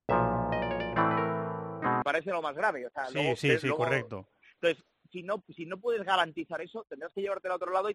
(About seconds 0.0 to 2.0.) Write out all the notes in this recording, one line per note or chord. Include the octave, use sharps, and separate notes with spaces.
B1 A#2 F3 E5
D#5
D5
C#5
D5
A2 E3 A3 C4 D5
B4
A#4
B2 G#3 C4 D#4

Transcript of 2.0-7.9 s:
parece lo más grave. O sea, sí, luego- sí, sí, luego- correcto. Entonces, si no, si no puedes garantizar eso, tendrás que llevarte al otro lado y